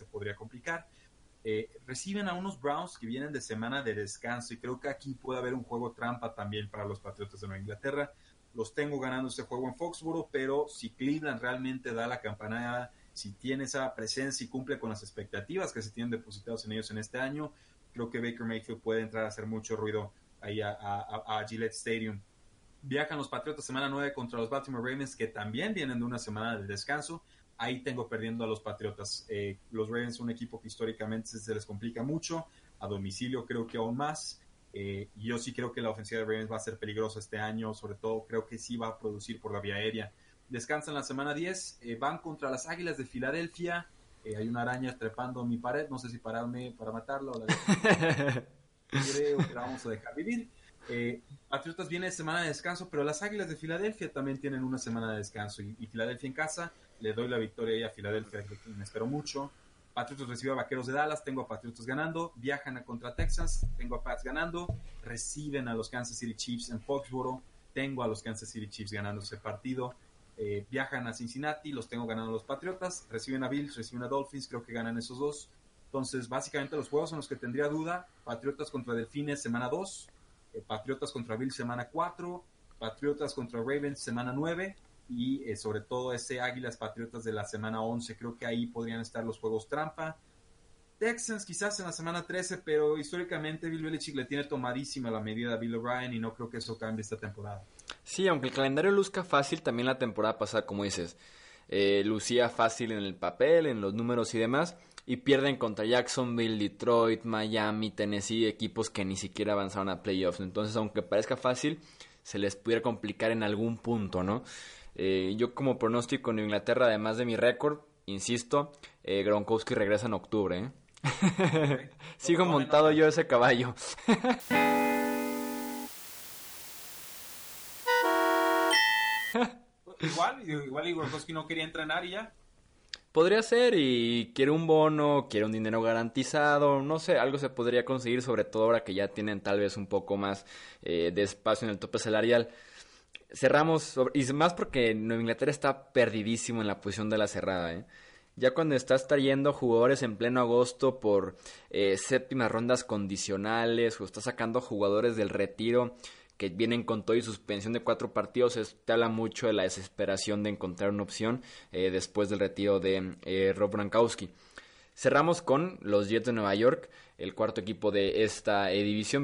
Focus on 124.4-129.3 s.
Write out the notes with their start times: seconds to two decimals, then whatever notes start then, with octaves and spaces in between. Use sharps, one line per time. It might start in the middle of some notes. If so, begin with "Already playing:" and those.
124.51 B3 D4 G#4
127.87 B4 A#5 B5
128.03 E4 F#4 A#4
128.71 A5 A#6 B6 G7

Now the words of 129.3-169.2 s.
igual, igual Gronkowski no quería entrenar y ya. Podría ser y quiere un bono, quiere un dinero garantizado, no sé, algo se podría conseguir, sobre todo ahora que ya tienen tal vez un poco más eh, de espacio en el tope salarial. Cerramos, y más porque Nueva Inglaterra está perdidísimo en la posición de la cerrada. ¿eh? Ya cuando estás trayendo jugadores en pleno agosto por eh, séptimas rondas condicionales o estás sacando jugadores del retiro que vienen con todo y suspensión de cuatro partidos, te habla mucho de la desesperación de encontrar una opción eh, después del retiro de eh, Rob Gronkowski. Cerramos con los Jets de Nueva York, el cuarto equipo de esta división.